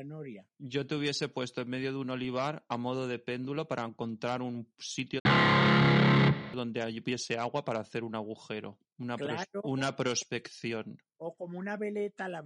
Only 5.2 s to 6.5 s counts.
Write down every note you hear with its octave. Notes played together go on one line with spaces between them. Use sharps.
C#2 F3